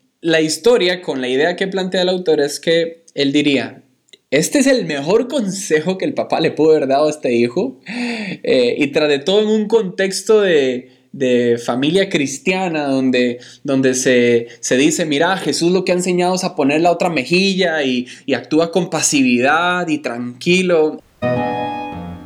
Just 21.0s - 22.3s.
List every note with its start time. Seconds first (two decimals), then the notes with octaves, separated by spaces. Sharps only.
21.22 B2 E3 B3 D#5
21.36 B3 D4 G#5
21.92 F2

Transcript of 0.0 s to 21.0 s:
la historia con la idea que plantea el autor es que él diría, este es el mejor consejo que el papá le pudo haber dado a este hijo. Eh, y tras de todo en un contexto de, familia cristiana, donde, donde se, dice, mira, Jesús lo que ha enseñado es a poner la otra mejilla y, y actúa con pasividad y tranquilo.